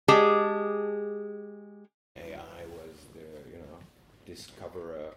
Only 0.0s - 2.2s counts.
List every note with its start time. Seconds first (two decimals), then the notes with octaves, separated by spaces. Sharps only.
0.08 G#3 G4 G#4 A5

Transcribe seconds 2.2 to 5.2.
AI was the you know discoverer